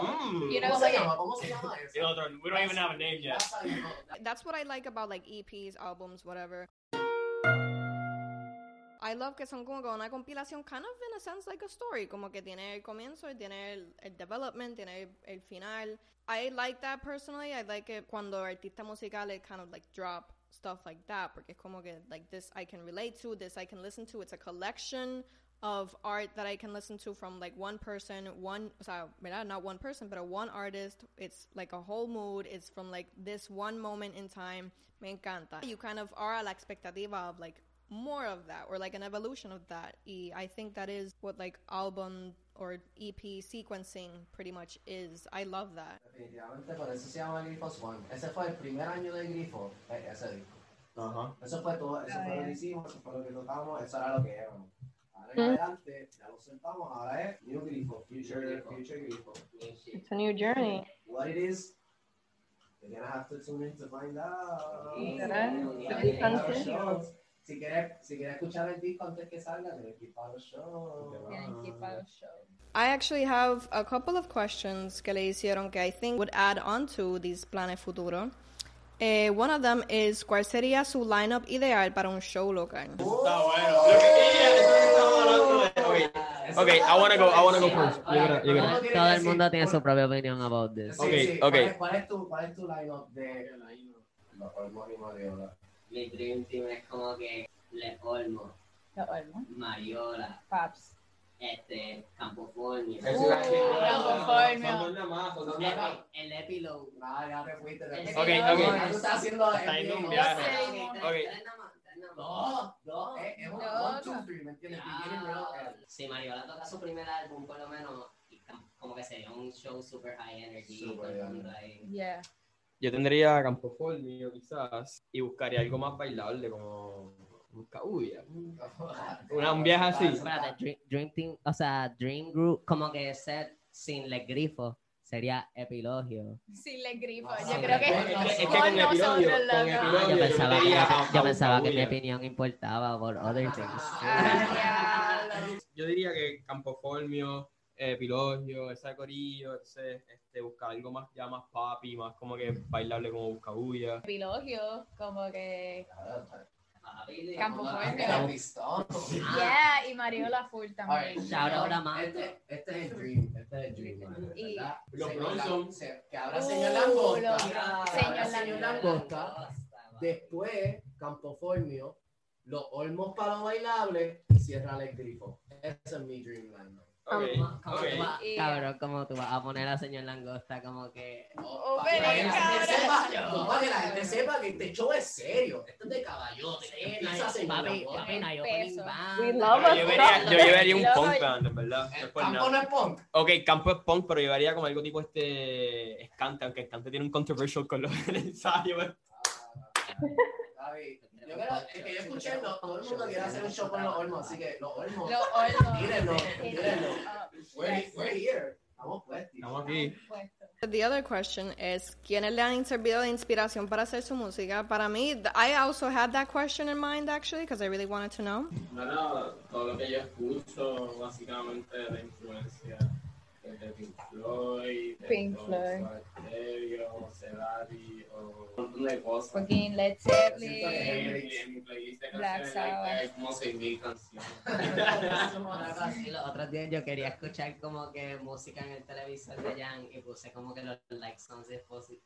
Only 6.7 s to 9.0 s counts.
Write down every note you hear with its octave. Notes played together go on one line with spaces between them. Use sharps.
F#4 A#4
B2 F5